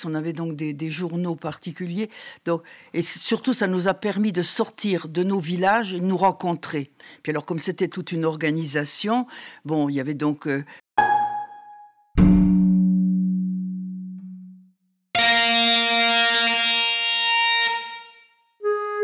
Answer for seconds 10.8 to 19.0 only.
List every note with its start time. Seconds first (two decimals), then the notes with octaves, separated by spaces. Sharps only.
10.98 G#5
12.18 F#3 D4
15.16 A#4 F5
18.63 G#4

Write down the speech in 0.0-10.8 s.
On avait donc des, journaux particuliers. Donc, et surtout, ça nous a permis de sortir de nos villages et de nous rencontrer. Puis alors, comme c'était toute une organisation, bon, il y avait donc, euh,